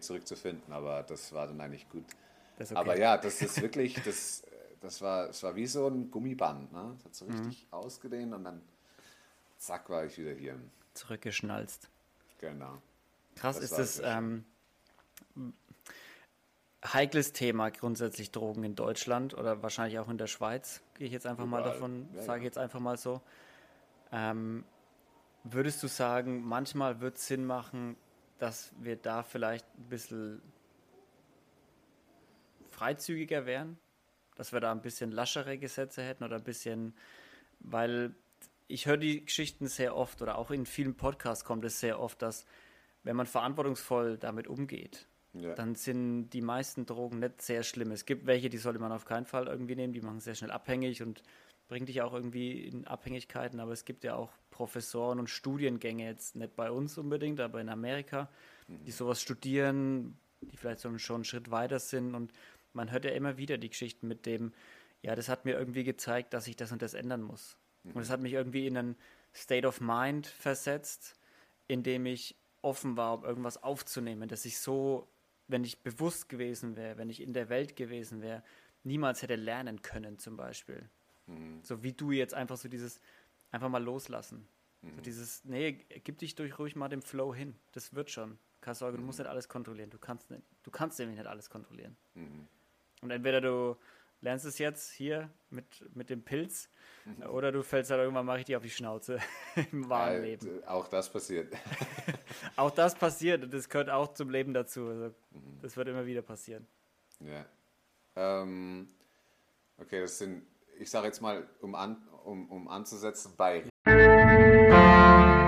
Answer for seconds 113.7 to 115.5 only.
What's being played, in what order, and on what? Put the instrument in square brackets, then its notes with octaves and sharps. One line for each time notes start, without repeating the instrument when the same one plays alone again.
[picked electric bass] A1 D4 [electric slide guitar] A3 A4
[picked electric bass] F#1 A#2
[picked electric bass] D2 F#3 [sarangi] F3